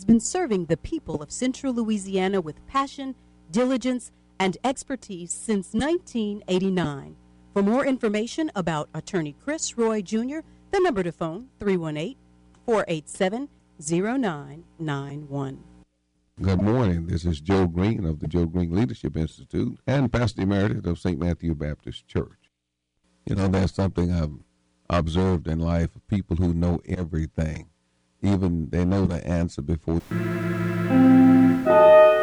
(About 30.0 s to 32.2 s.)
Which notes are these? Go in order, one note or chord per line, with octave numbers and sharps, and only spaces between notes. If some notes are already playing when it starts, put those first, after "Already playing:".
A2 F3 E4
C4
F#4 A4 D#5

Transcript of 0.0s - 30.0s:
been serving the people of Central Louisiana with passion, diligence, and expertise since 1989. For more information about Attorney Chris Roy Jr., the number to phone 318 487 0991. Good morning. This is Joe Green of the Joe Green Leadership Institute and Pastor Emeritus of St. Matthew Baptist Church. You know, that's something I've observed in life people who know everything. Even they know the answer before